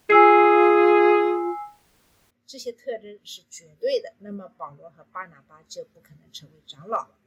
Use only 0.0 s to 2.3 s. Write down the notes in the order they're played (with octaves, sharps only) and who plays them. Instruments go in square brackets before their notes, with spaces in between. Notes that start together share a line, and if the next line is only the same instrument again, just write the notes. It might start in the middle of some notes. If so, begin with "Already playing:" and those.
[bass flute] F4 [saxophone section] G#4 [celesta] G#5 E6 C7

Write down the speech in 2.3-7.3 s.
这些特征是绝对的，那么保罗和巴拿巴就不可能成为长老了。